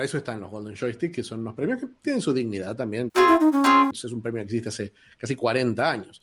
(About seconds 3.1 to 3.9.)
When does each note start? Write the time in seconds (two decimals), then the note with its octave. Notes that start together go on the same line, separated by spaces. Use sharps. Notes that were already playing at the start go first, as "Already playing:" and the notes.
3.15 C4 F4 F#4 G#4
3.28 E4
3.40 D#4
3.53 C#4
3.64 C4 F4 G#4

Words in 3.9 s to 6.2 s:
Es un premio que existe hace casi 40 años.